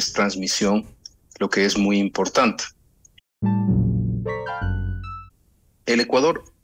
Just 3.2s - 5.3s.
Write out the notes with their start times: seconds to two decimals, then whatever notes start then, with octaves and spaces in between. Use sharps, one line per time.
3.42 A2 G3 G4 A5
3.67 A#1 E2 A#2 C#3 F#3
4.25 A4 C5 D5 A#5 C#6 B6
4.46 F5 G5 A5 B5 F6 G6
4.61 G1 F#2 F#6
5.03 E6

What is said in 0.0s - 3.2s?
es transmisión, lo que es muy importante.